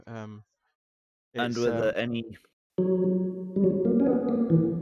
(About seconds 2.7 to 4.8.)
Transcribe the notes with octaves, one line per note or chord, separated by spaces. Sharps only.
F#3
G3
F#3
A#3
C#4
B3
A#3
E3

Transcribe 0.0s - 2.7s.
Um. and were um, there any